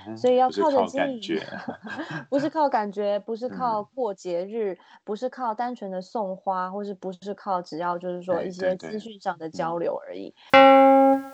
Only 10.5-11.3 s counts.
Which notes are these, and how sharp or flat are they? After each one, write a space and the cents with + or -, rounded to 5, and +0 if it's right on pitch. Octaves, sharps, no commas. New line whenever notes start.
C#4 -45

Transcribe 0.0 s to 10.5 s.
所以要靠着经营，不是靠感觉，不是靠过节日，不是靠单纯的送花，或是不是靠只要就是说一些资讯上的交流而已。